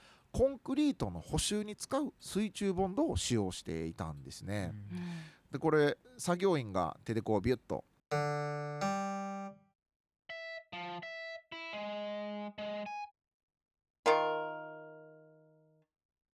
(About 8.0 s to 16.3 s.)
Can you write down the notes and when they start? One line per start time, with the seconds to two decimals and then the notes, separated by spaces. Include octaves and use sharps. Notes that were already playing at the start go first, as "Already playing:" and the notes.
8.12 D3
8.82 G3
10.30 E5
10.73 F3
11.03 E5
11.52 E4
11.73 G#3
12.58 G#3
12.86 G#5
14.06 D#3 F4 A#4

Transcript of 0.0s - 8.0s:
コンクリートの補修に使う水中ボンドを使用していたんですね。でこれ作業員が手でこうビュッと